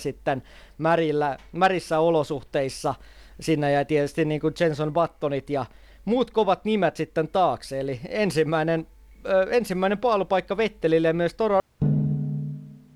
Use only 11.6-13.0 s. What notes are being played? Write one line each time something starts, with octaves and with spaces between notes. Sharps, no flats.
D3 G#3 A#3 B3